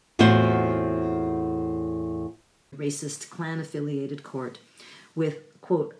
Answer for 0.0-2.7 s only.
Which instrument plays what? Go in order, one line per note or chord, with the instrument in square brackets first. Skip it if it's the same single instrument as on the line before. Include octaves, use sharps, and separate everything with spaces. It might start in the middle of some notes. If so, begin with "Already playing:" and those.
[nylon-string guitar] E2 A2 C4 F4 F#4 C5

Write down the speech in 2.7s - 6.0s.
racist Klan affiliated court with, quote,